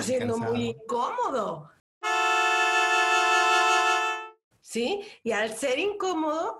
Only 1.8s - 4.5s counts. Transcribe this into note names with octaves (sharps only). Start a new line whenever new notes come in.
F4 F#4 A4